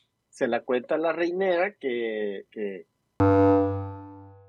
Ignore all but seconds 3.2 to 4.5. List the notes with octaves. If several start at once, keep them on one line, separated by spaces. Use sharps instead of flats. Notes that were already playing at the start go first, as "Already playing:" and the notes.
Already playing: G2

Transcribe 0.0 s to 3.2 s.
se la cuenta la reinera que, que,